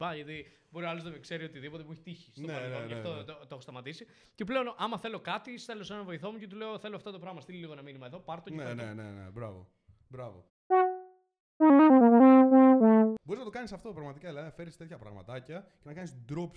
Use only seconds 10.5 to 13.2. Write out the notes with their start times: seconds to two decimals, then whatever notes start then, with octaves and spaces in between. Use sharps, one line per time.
10.70 F#4
11.60 D#4
11.70 C#4
11.79 D#4
11.90 C4
12.01 A#3
12.11 A#3
12.20 C4
12.51 C4
12.80 A3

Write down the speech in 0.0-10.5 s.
Γιατί μπορεί άλλος να με ξέρει οτιδήποτε μου έχει τύχει στο Ναι, παρελθόν. ναι, Γι' ναι, αυτό ναι. το, το έχω σταματήσει. Και πλέον, άμα θέλω κάτι, στέλνω σε έναν βοηθό μου και του λέω: Θέλω αυτό το πράγμα. Στείλει λίγο ένα μήνυμα εδώ, πάρ το και Ναι, φέρ' το. ναι, ναι, ναι, μπράβο. Μπράβο.